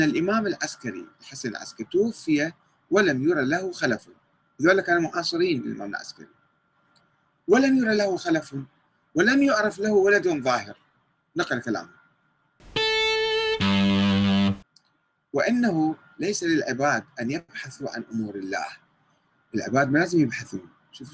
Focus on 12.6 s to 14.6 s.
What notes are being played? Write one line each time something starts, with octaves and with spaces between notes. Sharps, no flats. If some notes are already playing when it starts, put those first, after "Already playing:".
A4
G2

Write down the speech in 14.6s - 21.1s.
وإنه ليس للعباد أن يبحثوا عن أمور الله. العباد ما لازم يبحثون. شوفوا